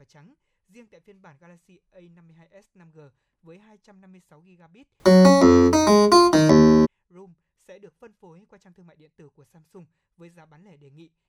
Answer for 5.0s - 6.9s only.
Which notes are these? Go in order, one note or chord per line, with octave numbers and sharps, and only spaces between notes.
F#3
C#4
F2
D#4
G#3
F4
D#3
D#2